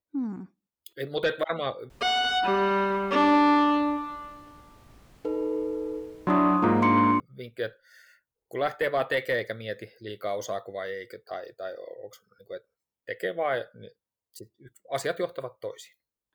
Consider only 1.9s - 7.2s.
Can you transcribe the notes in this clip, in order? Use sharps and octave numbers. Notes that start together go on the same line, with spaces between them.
F#5
G3
D4
D#4 A4 B4
F#3 D4 E4 C6 C#6 D#6
G#2 A#3 F4 A#5
D4 C6 C#7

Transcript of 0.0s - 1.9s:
Hmm. Et, mutta et varmaan